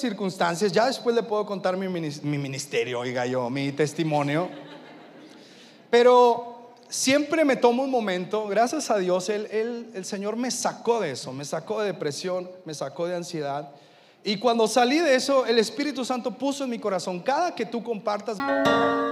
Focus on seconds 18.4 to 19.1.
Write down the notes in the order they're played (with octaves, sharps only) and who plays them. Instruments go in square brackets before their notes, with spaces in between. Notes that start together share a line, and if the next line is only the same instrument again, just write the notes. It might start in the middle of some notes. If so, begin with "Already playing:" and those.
Already playing: [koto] C#4
[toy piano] C#5 E5
[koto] A#3 [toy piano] D5 F5
[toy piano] D5 F5